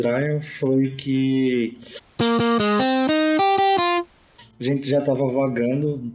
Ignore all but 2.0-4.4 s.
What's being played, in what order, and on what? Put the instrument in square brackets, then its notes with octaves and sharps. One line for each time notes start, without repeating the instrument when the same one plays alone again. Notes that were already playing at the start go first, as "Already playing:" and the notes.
[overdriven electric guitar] A#3
A#3
G#3
C4
D#4
G4
G4
F4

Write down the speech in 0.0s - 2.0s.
Dryan foi que